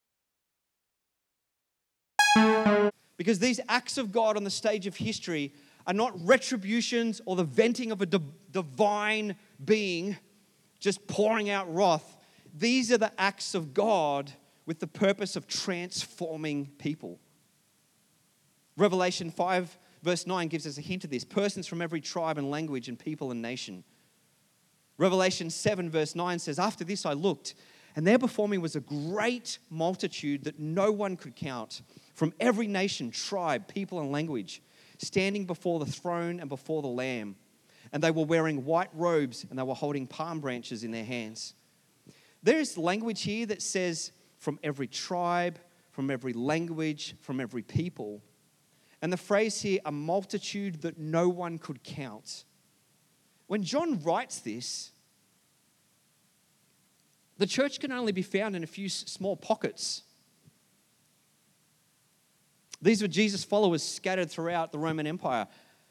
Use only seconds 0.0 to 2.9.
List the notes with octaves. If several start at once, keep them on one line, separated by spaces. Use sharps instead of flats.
G#5
A3
G#3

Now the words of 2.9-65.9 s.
because these acts of God on the stage of history are not retributions or the venting of a divine being just pouring out wrath. These are the acts of God with the purpose of transforming people. Revelation 5, verse 9, gives us a hint of this persons from every tribe and language and people and nation. Revelation 7, verse 9 says, After this I looked, and there before me was a great multitude that no one could count from every nation, tribe, people, and language standing before the throne and before the Lamb. And they were wearing white robes and they were holding palm branches in their hands. There is language here that says from every tribe, from every language, from every people. And the phrase here, a multitude that no one could count. When John writes this, the church can only be found in a few small pockets. These were Jesus' followers scattered throughout the Roman Empire.